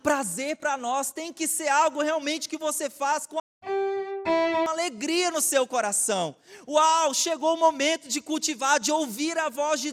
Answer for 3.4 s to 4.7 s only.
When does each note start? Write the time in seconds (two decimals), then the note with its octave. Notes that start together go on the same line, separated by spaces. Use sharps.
3.64 G4
4.25 E4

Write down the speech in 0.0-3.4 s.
prazer para nós, tem que ser algo realmente que você faz com